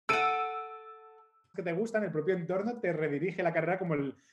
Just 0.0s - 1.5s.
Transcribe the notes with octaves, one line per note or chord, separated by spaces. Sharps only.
A4 F#5 E6 D7 D#7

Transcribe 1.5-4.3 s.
que te gustan, el propio entorno te redirige la carrera como el,